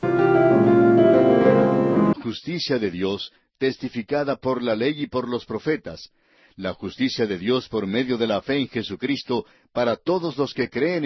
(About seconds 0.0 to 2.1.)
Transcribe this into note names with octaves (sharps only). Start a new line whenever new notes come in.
C3 E3 G3 F4
G4
E4
A#2 G#3 C#4
F4
F4
C#3 E4
G3
C4
A#3
A#3
C#3 F3 G#3 C4
C#3 E3 G#3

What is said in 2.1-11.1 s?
justicia de Dios, testificada por la ley y por los profetas, la justicia de Dios por medio de la fe en Jesucristo para todos los que creen